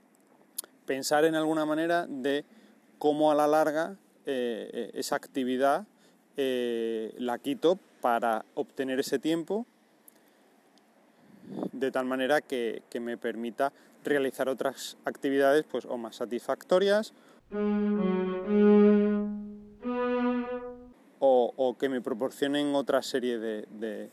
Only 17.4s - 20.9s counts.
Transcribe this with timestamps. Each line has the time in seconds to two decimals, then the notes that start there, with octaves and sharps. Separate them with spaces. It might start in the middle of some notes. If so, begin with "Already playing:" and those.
17.51 G#3
17.97 F#3
18.44 G#3
19.84 B3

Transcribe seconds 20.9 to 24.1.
o, que me proporcionen otra serie de,